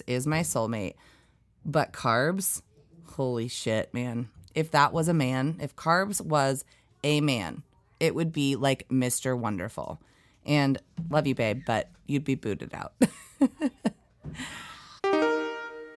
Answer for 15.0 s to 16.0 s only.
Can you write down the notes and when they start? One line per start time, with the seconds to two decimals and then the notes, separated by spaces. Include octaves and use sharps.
15.04 G4
15.13 D#4
15.22 A#4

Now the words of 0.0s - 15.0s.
is my soulmate. But carbs, holy shit, man. If that was a man, if carbs was a man, it would be like Mr. Wonderful. And love you, babe, but you'd be booted out.